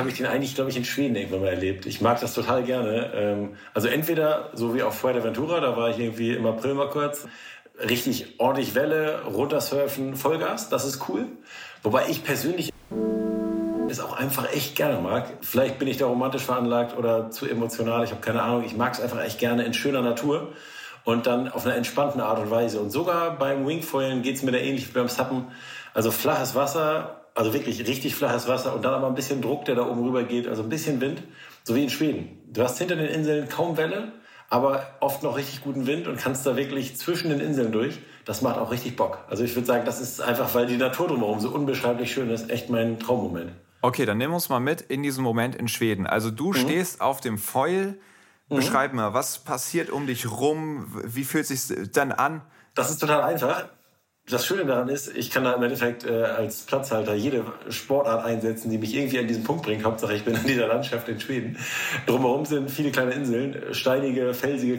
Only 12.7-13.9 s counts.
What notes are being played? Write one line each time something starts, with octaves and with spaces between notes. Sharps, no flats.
G3 A3 E4
A3 B3